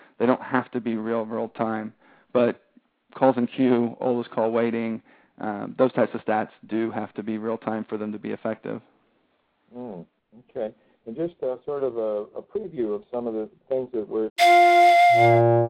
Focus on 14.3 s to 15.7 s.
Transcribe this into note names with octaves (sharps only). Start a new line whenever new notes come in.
F4 F5
A#2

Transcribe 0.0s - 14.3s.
They don't have to be real real time, but calls in queue, oldest call waiting, um, those types of stats do have to be real time for them to be effective. Mm, okay. And just uh, sort of a, a, preview of some of the things that we're